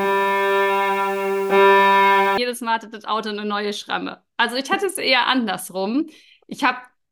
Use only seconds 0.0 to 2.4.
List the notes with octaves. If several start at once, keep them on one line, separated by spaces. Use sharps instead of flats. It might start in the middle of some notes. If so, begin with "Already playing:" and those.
Already playing: G3
G3